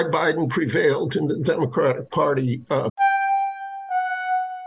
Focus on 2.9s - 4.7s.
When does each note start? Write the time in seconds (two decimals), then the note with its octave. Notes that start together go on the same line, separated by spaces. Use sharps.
2.99 G5
3.90 F#5